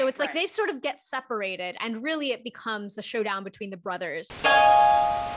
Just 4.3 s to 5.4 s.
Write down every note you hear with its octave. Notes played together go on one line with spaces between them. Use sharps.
C#5 D#5 F5 G#5